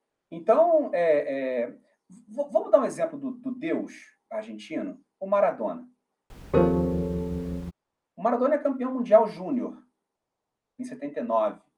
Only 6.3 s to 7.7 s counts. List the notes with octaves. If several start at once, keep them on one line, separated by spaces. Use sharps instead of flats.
D#2 F3 C4 G4 A4 A#4 C5 C#5